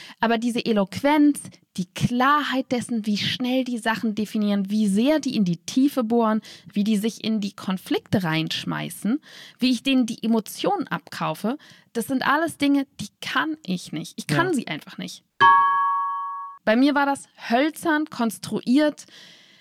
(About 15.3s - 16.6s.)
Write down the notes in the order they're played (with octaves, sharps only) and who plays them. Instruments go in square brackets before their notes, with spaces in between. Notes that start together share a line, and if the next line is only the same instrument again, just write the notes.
[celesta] A#5 C#6 G#6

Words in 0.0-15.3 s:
Aber diese Eloquenz, die Klarheit dessen, wie schnell die Sachen definieren, wie sehr die in die Tiefe bohren, wie die sich in die Konflikte reinschmeißen, wie ich denen die Emotionen abkaufe, das sind alles Dinge, die kann ich nicht. Ich kann Ja. sie einfach nicht.